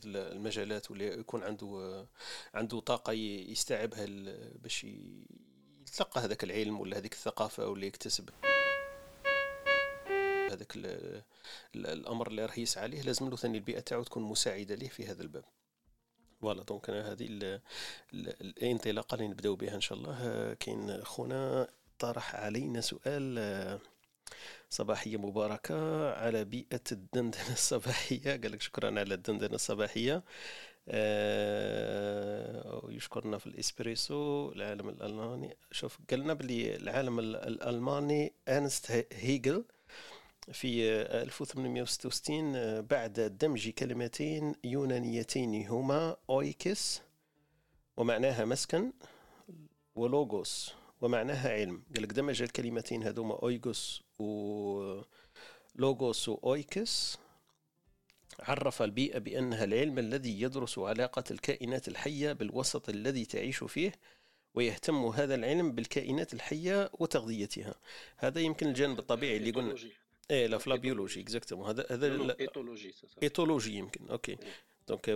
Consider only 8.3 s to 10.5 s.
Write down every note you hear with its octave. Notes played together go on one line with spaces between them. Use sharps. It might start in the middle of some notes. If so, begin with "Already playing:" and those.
C#5
C#5
C#5
G4